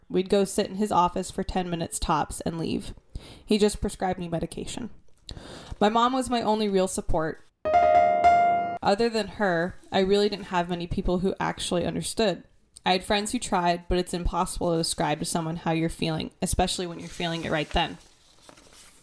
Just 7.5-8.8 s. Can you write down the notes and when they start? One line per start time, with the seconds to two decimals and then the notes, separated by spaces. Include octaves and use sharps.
7.65 D#5
7.74 F5
7.83 D#5
7.95 F5
8.24 F5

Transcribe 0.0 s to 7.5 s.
We'd go sit in his office for 10 minutes tops and leave. He just prescribed me medication. My mom was my only real support.